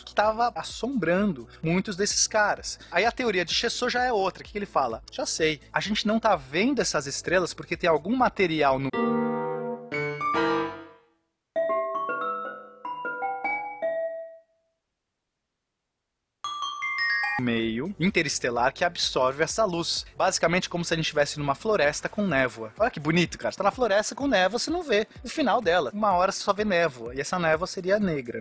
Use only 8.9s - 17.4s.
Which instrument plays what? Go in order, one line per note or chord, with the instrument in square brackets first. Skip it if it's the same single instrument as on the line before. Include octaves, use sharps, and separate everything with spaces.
[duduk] D#3 [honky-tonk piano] A#3 [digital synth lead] G4 [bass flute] B4
[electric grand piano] D3 C#7
D6
G1 E4 A#4 G#5 B5 G6
[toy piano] E5
G4
C#6
B4
E6
C5
B5
B4
G5
G#5
E5
[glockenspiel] D6
C#6
C7
A#6
G#6
G#5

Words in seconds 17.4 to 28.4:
meio interestelar que absorve essa luz. Basicamente como se a gente estivesse numa floresta com névoa. Olha que bonito, cara. Você tá na floresta com névoa, você não vê o final dela. Uma hora você só vê névoa. E essa névoa seria negra,